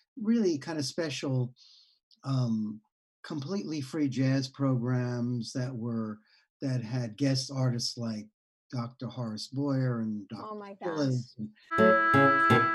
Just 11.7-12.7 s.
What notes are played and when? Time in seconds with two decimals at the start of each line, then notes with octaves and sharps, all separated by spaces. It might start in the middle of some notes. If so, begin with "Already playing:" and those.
Already playing: E4
11.78 F#3 A3
12.14 C#3
12.50 B2 D#3